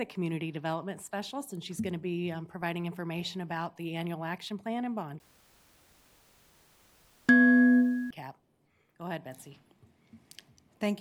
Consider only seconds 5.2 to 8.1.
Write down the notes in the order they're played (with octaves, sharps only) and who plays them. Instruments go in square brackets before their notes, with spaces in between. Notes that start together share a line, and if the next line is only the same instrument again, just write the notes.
[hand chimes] B3 G#6